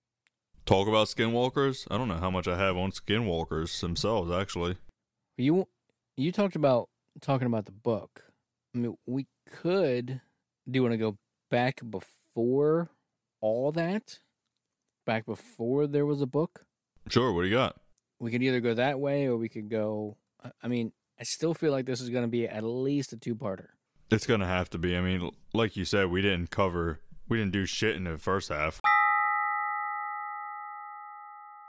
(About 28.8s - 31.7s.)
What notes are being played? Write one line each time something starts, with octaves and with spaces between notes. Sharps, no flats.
G#5 D#6 E6 A#6 B6